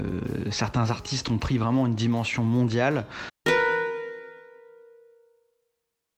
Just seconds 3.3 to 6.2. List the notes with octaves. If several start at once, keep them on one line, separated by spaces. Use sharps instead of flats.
A#4 B4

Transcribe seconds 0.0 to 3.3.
certains artistes ont pris vraiment une dimension mondiale.